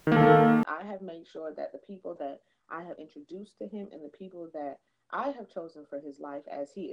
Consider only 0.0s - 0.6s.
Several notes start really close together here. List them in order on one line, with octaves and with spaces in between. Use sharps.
D#3 A#3 A4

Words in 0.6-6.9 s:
I have made sure that the people that I have introduced to him and the people that I have chosen for his life as he